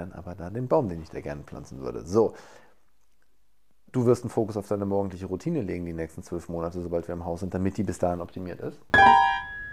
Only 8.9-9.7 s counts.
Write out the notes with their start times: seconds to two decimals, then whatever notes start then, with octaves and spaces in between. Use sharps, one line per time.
8.94 G#6
8.98 G5
9.02 B5
9.06 A#5